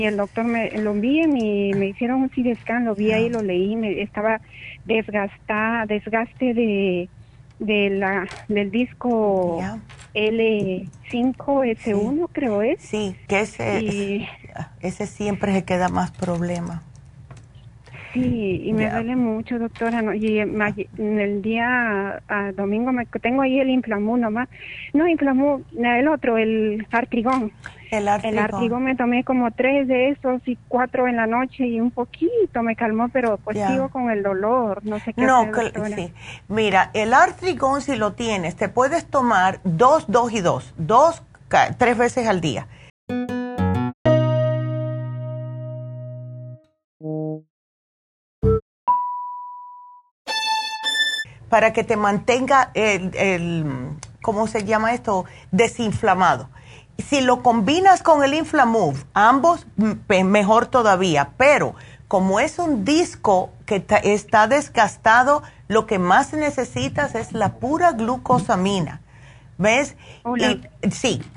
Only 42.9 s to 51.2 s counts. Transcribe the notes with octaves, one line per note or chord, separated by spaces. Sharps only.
B3
B3
F#2
B2
B2 D#4
D#3
C2 G2 A4
B5
A5
A6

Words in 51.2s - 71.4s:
para que te mantenga el, el ¿cómo se llama esto? Desinflamado. Si lo combinas con el Inflamove, ambos mejor todavía, pero como es un disco que está desgastado, lo que más necesitas es la pura glucosamina. ¿Ves? sí,